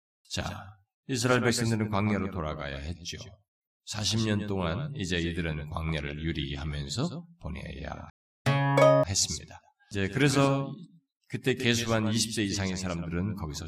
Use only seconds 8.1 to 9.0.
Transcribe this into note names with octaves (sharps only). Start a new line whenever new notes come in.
C#3
C#5 D#5